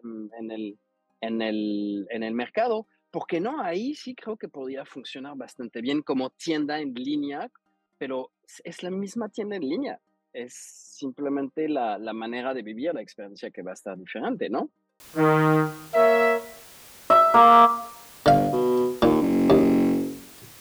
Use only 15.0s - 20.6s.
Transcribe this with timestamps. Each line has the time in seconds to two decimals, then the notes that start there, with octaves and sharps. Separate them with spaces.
15.16 D#3
15.94 A#3 A#4 C#5 E5
17.10 E5
17.34 A#3
18.26 G1 D3 F5
18.53 B2
19.02 D#2 A#2
19.21 F#1
19.50 D#2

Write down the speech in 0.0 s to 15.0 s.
en el, en el, en el mercado. porque no? Ahí sí creo que podría funcionar bastante bien como tienda en línea, pero es la misma tienda en línea. Es simplemente la, la manera de vivir la experiencia que va a estar diferente, ¿no?